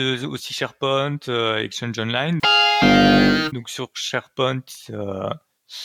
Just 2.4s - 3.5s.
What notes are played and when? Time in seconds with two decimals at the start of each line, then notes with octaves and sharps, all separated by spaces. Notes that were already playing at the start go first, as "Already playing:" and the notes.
2.44 G#4 F5
2.82 G1 D#3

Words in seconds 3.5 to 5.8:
Donc sur SharePoint, euh,